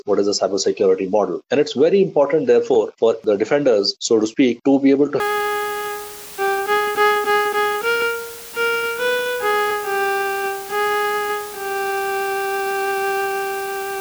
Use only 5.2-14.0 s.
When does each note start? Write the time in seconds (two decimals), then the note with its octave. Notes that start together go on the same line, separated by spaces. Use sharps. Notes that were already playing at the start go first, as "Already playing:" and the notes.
Already playing: G#4
6.39 G4
6.68 G#4
6.97 G#4
7.26 G#4
7.54 G#4
7.83 A#4
8.55 A#4
8.98 B4
9.41 G#4
9.85 G4
10.71 G#4
11.58 G4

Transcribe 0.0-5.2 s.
What is the cybersecurity model? And it's very important, therefore, for the defenders, so to speak, to be able to